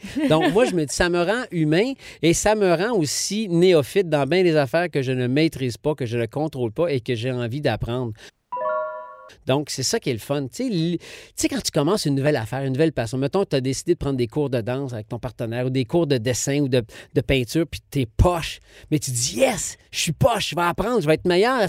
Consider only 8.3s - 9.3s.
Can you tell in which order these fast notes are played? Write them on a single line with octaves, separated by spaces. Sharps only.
B5 C5 D#5 C#6 F6